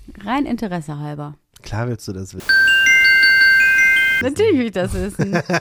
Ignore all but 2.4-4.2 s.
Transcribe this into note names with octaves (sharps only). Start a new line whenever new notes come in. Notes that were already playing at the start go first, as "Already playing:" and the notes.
G6
F7
C7
G6
G6
G6
D#7
C7
G7